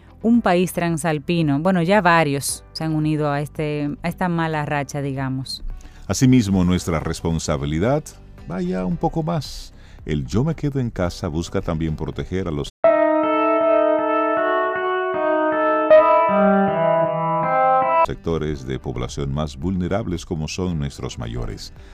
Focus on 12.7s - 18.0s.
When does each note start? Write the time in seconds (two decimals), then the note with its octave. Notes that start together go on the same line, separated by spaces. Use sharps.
12.84 D#4 E5
13.23 A4
13.61 D#4
13.99 A4
14.37 F#4
14.76 F#4
15.14 D#4
15.52 A4
15.90 E4 D#5
16.29 G3
16.68 E3
17.05 E3
17.43 C4
17.82 E4